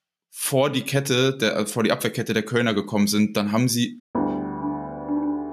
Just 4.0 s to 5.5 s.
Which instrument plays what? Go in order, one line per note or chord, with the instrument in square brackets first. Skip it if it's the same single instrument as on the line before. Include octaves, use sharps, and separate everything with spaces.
[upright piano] D2 D3 G3 B3 [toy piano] E4
[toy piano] D4
D4
D#4
D4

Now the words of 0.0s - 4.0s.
vor die Kette, der, äh, vor die Abwehrkette der Kölner gekommen sind, dann haben sie